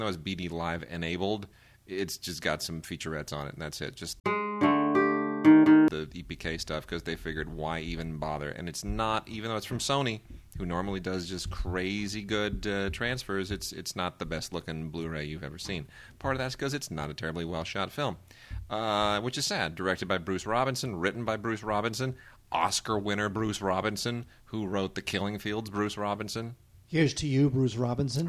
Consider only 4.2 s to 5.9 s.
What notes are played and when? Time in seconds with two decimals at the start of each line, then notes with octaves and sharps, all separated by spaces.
4.26 G#3
4.61 D3 A3
4.95 G4
5.45 D#3
5.66 D#3